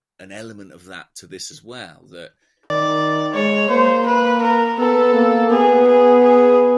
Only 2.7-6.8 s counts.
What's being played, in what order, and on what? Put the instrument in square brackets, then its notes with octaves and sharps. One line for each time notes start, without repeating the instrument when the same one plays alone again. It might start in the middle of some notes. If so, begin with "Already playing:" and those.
Already playing: [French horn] D#3 [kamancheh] D5
[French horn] G#3 [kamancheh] C#5
[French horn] A#3 [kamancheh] C5
[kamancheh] B4
A#4
[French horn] B3 [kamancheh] A4
[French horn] A#3
[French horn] B3 [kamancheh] G#4
[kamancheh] G#4
G#4